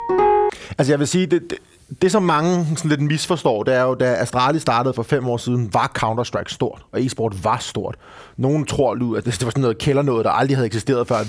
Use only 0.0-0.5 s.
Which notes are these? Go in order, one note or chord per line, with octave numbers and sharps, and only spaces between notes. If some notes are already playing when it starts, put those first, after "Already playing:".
Already playing: A#4
F#4
G#4